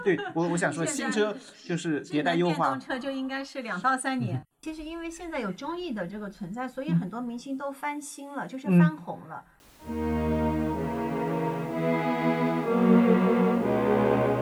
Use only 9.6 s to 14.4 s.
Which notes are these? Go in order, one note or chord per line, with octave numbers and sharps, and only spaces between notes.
D#2 D#3 A#3 D#4
C#3 E3 A#3
E3 B3 E4 G#4
B2 F#3 A#3
C#2 B2 G#3